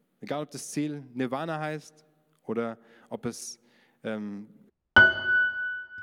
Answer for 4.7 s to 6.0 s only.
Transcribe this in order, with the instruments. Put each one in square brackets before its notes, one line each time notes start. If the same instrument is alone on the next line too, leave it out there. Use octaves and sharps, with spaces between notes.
[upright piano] F#6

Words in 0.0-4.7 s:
Egal, ob das Ziel Nirvana heißt oder ob es, ähm,